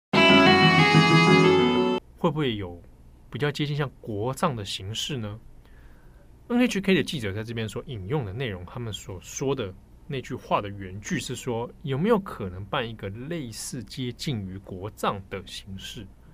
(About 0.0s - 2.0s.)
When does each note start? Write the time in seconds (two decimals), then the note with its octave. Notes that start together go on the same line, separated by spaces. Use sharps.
0.13 F#2 E4
0.30 F#2
0.46 F#2 F#4
0.62 E3
0.78 E3 G#4
0.94 E3
1.11 E3
1.27 F#2
1.43 F#3 A4
1.60 B3
1.75 F#3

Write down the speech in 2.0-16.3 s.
会不会有比较接近像国葬的形式呢？NHK 的记者在这边所引用的内容，他们所说的 那句话的原句是说，有没有可能办一个类似接近于国葬的形式？